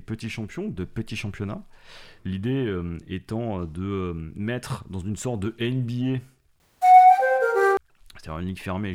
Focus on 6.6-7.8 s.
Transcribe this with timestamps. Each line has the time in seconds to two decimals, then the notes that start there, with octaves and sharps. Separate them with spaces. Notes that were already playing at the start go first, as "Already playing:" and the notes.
6.82 F#5
6.95 F#5
7.08 G5
7.21 C5
7.41 A#4
7.54 G4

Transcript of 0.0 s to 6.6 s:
petits champions, de petits championnats. L'idée étant de mettre dans une sorte de NBA